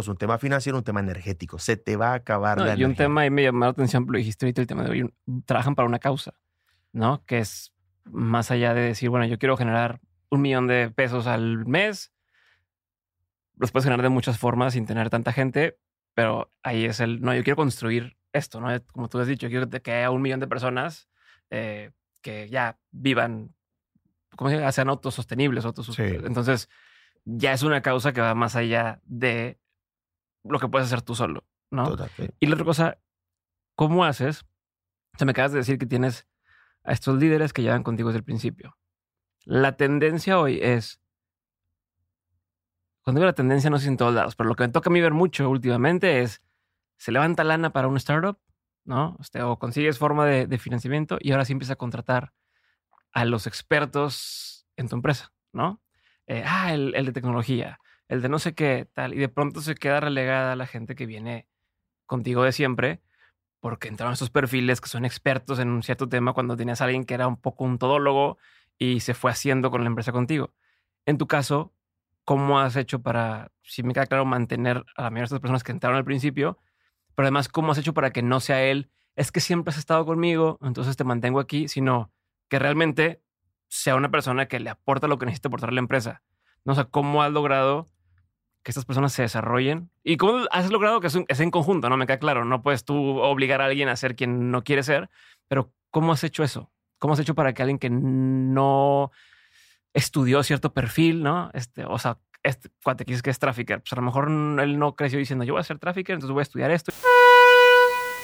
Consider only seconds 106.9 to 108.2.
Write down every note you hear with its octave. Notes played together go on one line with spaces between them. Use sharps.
B4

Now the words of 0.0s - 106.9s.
es un tema financiero, un tema energético. Se te va a acabar No, la y un energía. tema ahí me llamó la atención, lo dijiste ahorita, el tema de hoy, trabajan para una causa, ¿no? Que es más allá de decir, bueno, yo quiero generar un millón de pesos al mes, los puedes generar de muchas formas sin tener tanta gente, pero ahí es el, no, yo quiero construir esto, ¿no? Como tú has dicho, quiero que haya un millón de personas eh, que ya vivan, ¿cómo se llama? Sean autosostenibles, autosus- Sí. Entonces, ya es una causa que va más allá de lo que puedes hacer tú solo, ¿no? Total, sí. Y la otra cosa, ¿cómo haces? O sea, me acabas de decir que tienes a estos líderes que llevan contigo desde el principio. La tendencia hoy es. Cuando digo la tendencia, no sé en todos lados, pero lo que me toca a mí ver mucho últimamente es se levanta lana para un startup, ¿no? Este, o consigues forma de, de financiamiento y ahora sí empieza a contratar a los expertos en tu empresa, ¿no? Eh, ah, el, de tecnología, el de no sé qué, tal. Y de pronto se queda relegada la gente que viene contigo de siempre, porque entraron estos perfiles que son expertos en un cierto tema cuando tenías a alguien que era un poco un todólogo y se fue haciendo con la empresa contigo. En tu caso, ¿cómo has hecho para, si me queda claro, mantener a la mayoría de estas personas que entraron al principio? Pero además, ¿cómo has hecho para que no sea él? Es que siempre has estado conmigo, entonces te mantengo aquí, sino que realmente sea una persona que le aporta lo que necesita aportar a la empresa. No sea, ¿cómo has logrado que estas personas se desarrollen? ¿Y cómo has logrado que es, en conjunto? No me queda claro. No puedes tú obligar a alguien a ser quien no quiere ser, pero ¿cómo has hecho eso? ¿Cómo has hecho para que alguien que no estudió cierto perfil, no? Este, o sea, este cuate que que es trafficker, pues a lo mejor él no creció diciendo yo voy a ser trafficker, entonces voy a estudiar esto